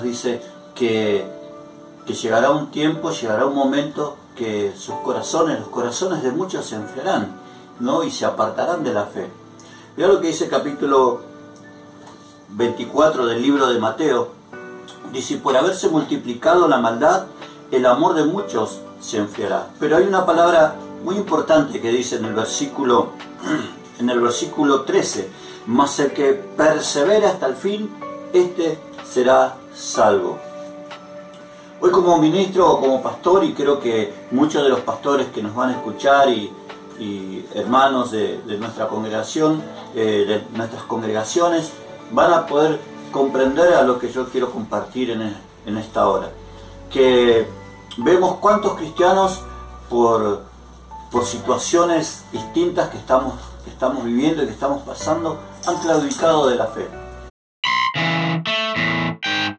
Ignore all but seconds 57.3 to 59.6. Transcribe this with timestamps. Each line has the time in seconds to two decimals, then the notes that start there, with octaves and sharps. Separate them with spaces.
57.65 B5 C6
57.95 C#3 E3
58.47 A3
58.76 E2 A2
59.24 G#2 G5